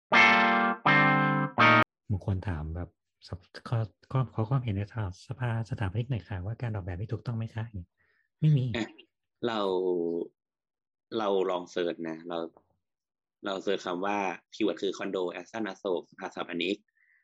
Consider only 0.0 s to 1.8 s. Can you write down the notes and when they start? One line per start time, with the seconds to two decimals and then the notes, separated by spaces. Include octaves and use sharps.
0.12 G3 A#3 F4 A4
0.86 D3 G3 C4
1.58 A#2 A3 D#4 A#4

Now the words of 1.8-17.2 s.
บางคนถามแบบสภข้อข้อขอความเห็นในทางสภาสถาปนิกหน่อยค่ะว่าการออกแบบนี้ถูกต้องไหมคะอย่างเงี้ยไม่มีอะเราเราลองเสิร์ชนะ เรา เรา search คำว่า keyword คือคอนโด Ashton อโศกสภาสถาปนิก